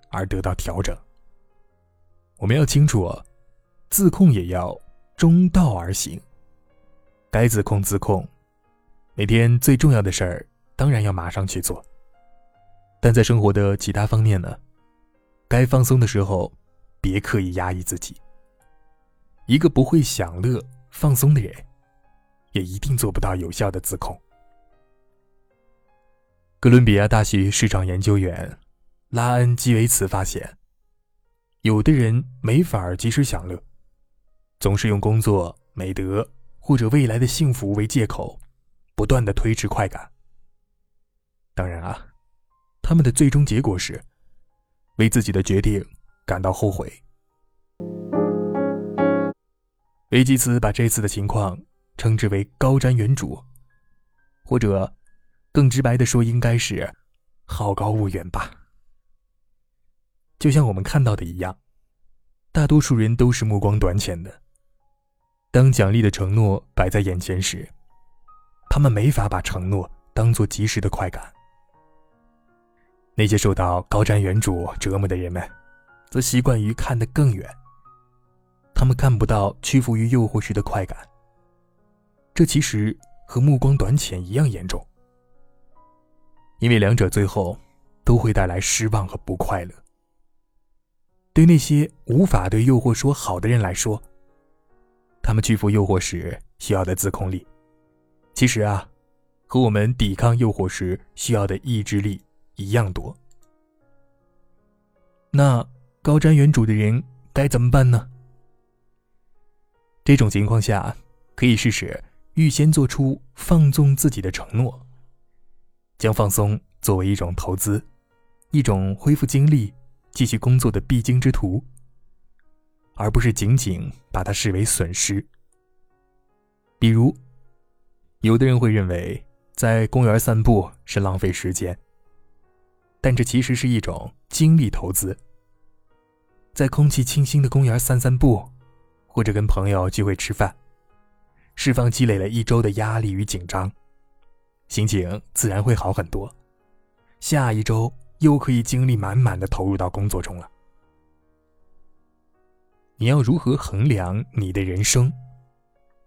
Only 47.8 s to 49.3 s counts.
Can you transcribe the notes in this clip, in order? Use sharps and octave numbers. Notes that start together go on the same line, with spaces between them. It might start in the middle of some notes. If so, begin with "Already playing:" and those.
Already playing: G#2 F3 G#3
G#2 F3 G#3 D4
C#4
G#2 F3 G#3 C#4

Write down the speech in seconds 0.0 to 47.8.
而得到调整。我们要清楚，自控也要中道而行。该自控自控，每天最重要的事儿当然要马上去做。但在生活的其他方面呢，该放松的时候，别刻意压抑自己。一个不会享乐、放松的人，也一定做不到有效的自控。哥伦比亚大学市场研究员。拉恩·基维茨发现，有的人没法及时享乐，总是用工作、美德或者未来的幸福为借口，不断的推迟快感。当然啊，他们的最终结果是为自己的决定感到后悔。